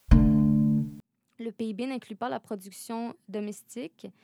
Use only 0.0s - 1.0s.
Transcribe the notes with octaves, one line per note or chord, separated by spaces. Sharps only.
D3 A3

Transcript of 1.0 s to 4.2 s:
le PIB n'inclut pas la production domestique,